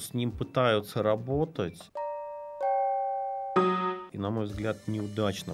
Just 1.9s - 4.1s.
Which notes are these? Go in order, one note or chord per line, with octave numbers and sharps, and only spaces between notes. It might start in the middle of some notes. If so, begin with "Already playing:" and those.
D5 A#5
C#5 G5
F#3 D#6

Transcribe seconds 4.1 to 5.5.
и, на мой взгляд, неудачно